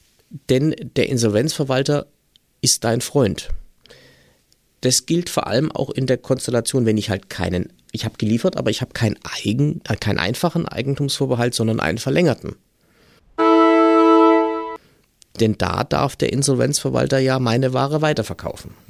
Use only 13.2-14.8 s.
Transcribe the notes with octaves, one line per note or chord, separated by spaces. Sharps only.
E4 A4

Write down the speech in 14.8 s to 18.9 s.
Denn da darf der Insolvenzverwalter ja meine Ware weiterverkaufen.